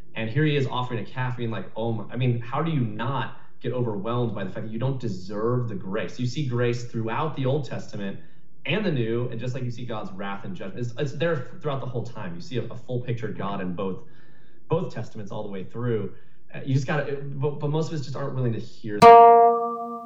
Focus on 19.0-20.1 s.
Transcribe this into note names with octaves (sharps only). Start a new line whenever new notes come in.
A#3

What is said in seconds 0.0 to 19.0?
And here he is offering a calf, being like, oh my, I mean, how do you not get overwhelmed by the fact that you don't deserve the grace? You see grace throughout the Old Testament and the New, and just like you see God's wrath and judgment, it's, it's there throughout the whole time. You see a, a full picture of God in both both testaments all the way through. Uh, you just got to, but, but, most of us just aren't willing to hear